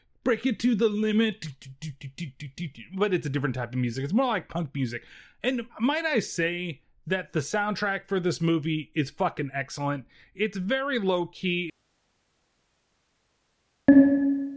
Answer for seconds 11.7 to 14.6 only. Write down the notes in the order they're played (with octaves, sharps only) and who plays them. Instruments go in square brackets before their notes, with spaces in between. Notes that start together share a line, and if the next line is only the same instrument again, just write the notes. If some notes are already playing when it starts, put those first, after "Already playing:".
[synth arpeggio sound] C#4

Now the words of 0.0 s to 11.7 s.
break it to the limit. But it's a different type of music. It's more like punk music. And might I say, that the soundtrack for this movie is fucking excellent. It's very low key.